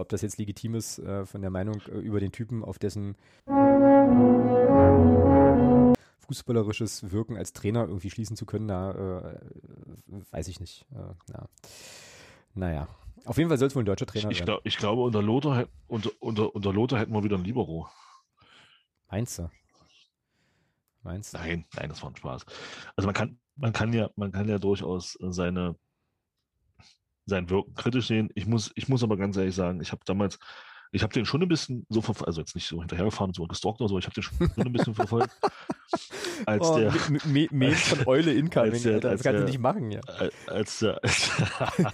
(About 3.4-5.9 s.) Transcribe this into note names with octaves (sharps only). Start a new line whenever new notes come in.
B1 A#2 C#4
C#4
A#1 A#2 B3
B3
F#1 F2 C#3 C#4
B3
F1 D#2 C#3 C#4
B3